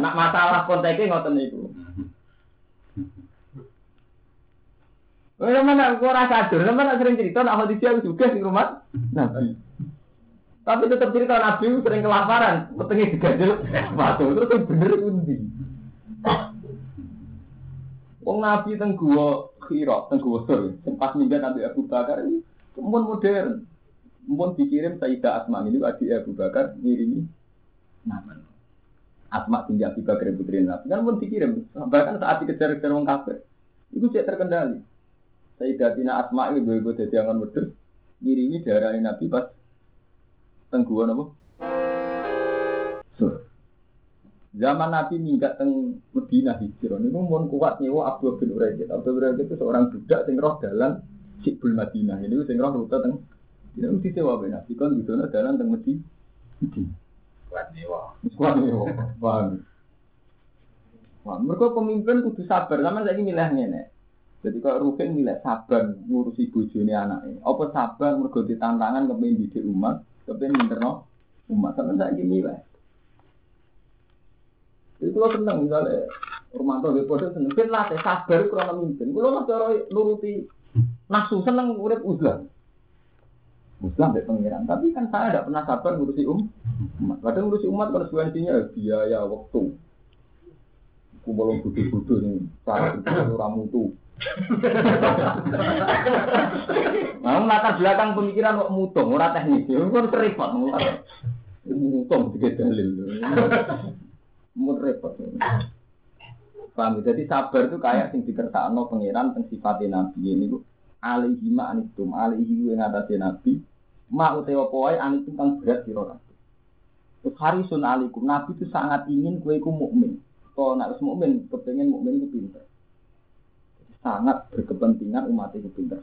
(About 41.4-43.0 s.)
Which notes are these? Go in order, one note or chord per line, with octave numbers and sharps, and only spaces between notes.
E3 F3 A#3 C4
E3 G4 G#4 C5 D5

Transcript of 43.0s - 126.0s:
Sur. Zaman Nabi minggat teng Medina hijrah ini mau kuat nyewa Abdul bin Uraidit. Abdul Uraidit itu seorang budak sing roh dalan Sikbul Madinah. Ini sing roh rute teng ini mesti sewa ben Nabi kan gitu nah dalan teng Medina. Kuat nyewa. Kuat nyewa. Paham. Wah, mereka pemimpin kudu sabar, sama saya milih ngene. Jadi kalau Rukin milih sabar ngurusi bojone anaknya. Apa sabar mergo ditantangan kepengen didik umat, kepengen minterno umat sampai saya gini lah. Jadi kalau senang misalnya rumah gue bodoh seneng, kan latih sabar kurang memimpin. Kalau mas cara nuruti nafsu seneng urip uzlah. Muslim dari pengiran, tapi kan saya tidak pernah sabar ngurusi um. umat. Kadang ngurusi umat konsekuensinya biaya waktu. Kumpulung budu-budu nih, cara itu ramutu. Nah, latar belakang pemikiran kok mutung, ora teknis, kan repot. Mutung tiga dalil. Mun repot. Paham? Jadi sabar itu kayak sing dikersakno pangeran teng sifatnya nabi ini alaihi ma anitum alaihi yang ngatasi nabi ma utawa poe anitum kang berat sira kabeh. Harisun alikum nabi itu sangat ingin kue ku mukmin. Kalau nak mukmin kepengen mukmin itu pinter. Sangat berkepentingan umat itu pinter.